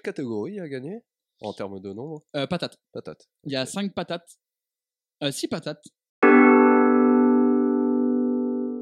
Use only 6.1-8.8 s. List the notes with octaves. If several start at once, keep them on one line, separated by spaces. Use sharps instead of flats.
B3 D4 G4 A4 B4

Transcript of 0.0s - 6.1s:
catégorie a gagné en termes de nombre? Euh, patates. Patate. Il y a 5 patates, 6 patates